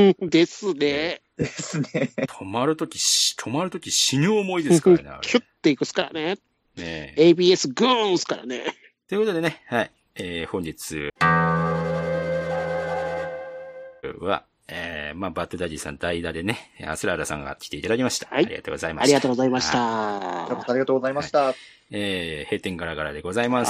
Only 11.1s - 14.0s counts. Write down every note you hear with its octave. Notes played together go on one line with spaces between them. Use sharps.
E2 C5